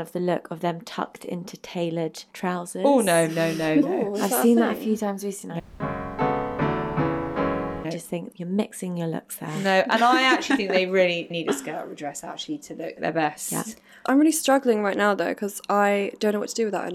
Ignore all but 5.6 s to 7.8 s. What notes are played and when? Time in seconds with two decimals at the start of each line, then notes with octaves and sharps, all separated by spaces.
5.80 F#2 C#3 G#3
6.19 C#3 G#3 B3 F#4 A4
6.59 E2 D3 F#3 A3
6.97 E2 C#3 E3
7.36 F#2 E3 G#3 C#4